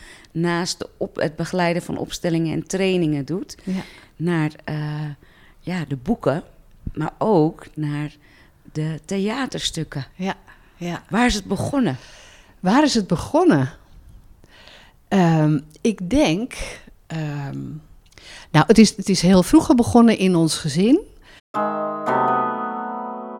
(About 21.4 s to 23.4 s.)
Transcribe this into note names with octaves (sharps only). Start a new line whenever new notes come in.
D#3 G#3 E5
C3 F#3 A3 B3
B4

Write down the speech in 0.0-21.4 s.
naast de op, het begeleiden van opstellingen en trainingen doet. ja. Naar ja, de boeken, maar ook naar de theaterstukken. ja, ja. Waar is het begonnen? Waar is het begonnen? Ehm, ik denk. ehm, nou, het is, het is heel vroeger begonnen in ons gezin.